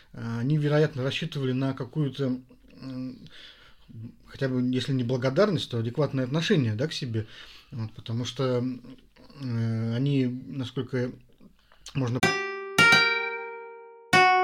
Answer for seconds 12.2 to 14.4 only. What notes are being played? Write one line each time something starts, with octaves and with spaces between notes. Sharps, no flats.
G4
A#4
G5
F#4